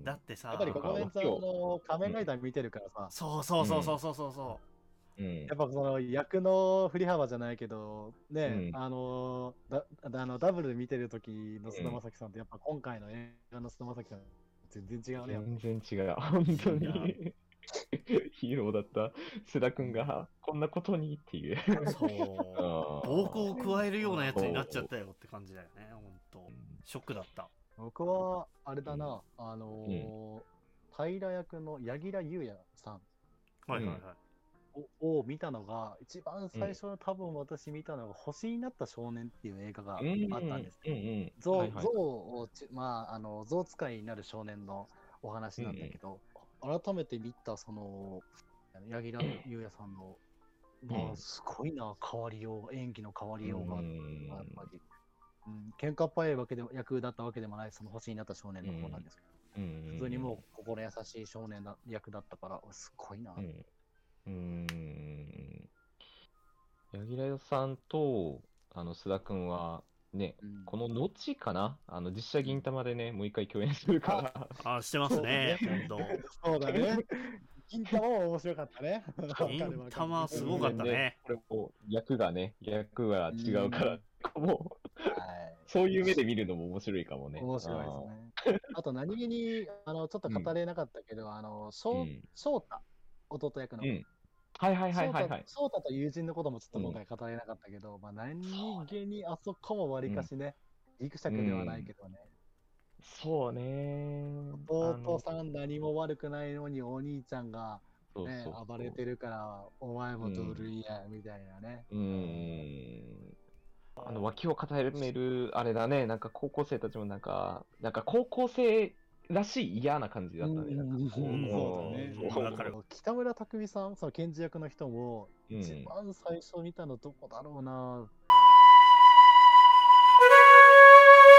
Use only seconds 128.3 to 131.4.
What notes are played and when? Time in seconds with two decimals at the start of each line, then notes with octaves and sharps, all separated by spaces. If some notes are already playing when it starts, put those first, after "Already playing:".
Already playing: B5
130.20 B4
130.30 C#5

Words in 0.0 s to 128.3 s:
だってさやっぱりここメンツはあの仮面ライダー見てるからさ、そうそうそうそうそうそうそうんやっぱその役の振り幅じゃないけど、ね、うんあのだあのダブルで見てる時の菅田将暉さんと、やっぱ今回の映画の菅田将暉さん、全然違うね。全然違う。本当違に。ヒーローだった須田くんが、こんなことにっていう。う。そう。暴行を加えるようなやつになっちゃったよ。よって感じだよね、ほんと。ショックだった。僕は、あれだな、あのー平役の柳楽優弥さんはいはいはい。をを見たのが、一番最初の多分私見たのが、星になった少年っていう映画があったんです。うんうん。象をち、まあ、あの象使いになる少年のお話なんだけど、改めて見たその柳楽優弥さんの、まあ、すごいな変わりよう演技の変わりようが、うん。やっぱり、うん、喧嘩っ早いわけでも役だったわけでもないその星になった少年の方なんですけど、うん。普通にもう心優しい少年だ役だったからすごいな、うん。うん。柳楽さんと、あの、須田くんは、ね、うんこの後かな？あの、実写銀玉でね、もう一回共演するから。あ、してますね、ほんと。そうだね銀玉も面白かったね銀玉すごかったね。これもう役がね、役が違うから、もう、はいそういう目で見るのも面白いかもね。面白いですね。あと何気にあのちょっと語れなかったけど、あの翔うん翔太、弟役の、うん。はいはいはいはいはい。翔太と友人のこともちょっと今回語れなかったけど、まあ何気にあそこもわりかしね、ギクシャクではないけどね、そうね。弟さん何も悪くないのにお兄ちゃんが、んね、暴れてるから、お前も同類や、みたいなね。うーん。あの、脇を固める、あれだね、なんか高校生たちもなんか、なんか高校生らしい嫌な感じだったね。なんか北村匠海さん、その検事役の人も、うん一番最初見たのどこだろうな、